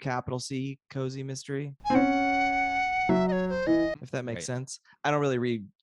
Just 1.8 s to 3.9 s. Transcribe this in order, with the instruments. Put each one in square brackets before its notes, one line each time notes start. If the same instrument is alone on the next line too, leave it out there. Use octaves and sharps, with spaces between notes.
[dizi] G#5
[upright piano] C4
[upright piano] C#4 [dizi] F#5
[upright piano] F#3 [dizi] E5
[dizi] D#5
C#5
C#5
C5
[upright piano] E3 [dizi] D#5